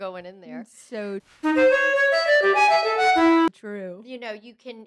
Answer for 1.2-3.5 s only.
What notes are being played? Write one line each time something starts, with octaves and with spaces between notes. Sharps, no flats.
D#4
C5
C#5
C#5
E5
D5
G4
G#5
E5
A4
F#5
E4